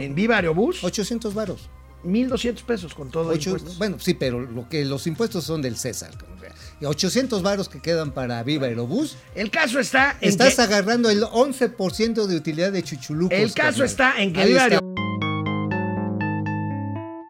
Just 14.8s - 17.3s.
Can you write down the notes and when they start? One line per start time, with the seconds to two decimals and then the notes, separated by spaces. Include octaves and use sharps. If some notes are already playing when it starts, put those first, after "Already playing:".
Already playing: F#3
14.97 G#2 C6
15.21 D#3 C#6
15.46 G#2 C6
15.71 F#3 A5
15.97 G#2
16.21 D#3 A5
16.46 G#2 A5
16.71 C#4
16.96 E4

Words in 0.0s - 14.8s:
En Viva Aerobús, 800 varos. 1200 pesos con todo Ocho- impuestos. bueno, sí, pero lo que los impuestos son del César. 800 varos que quedan para Viva Aerobús, El caso está en estás que, agarrando el 11% de utilidad de Chuchulucos. el caso carnal. está en que Ahí Viva está.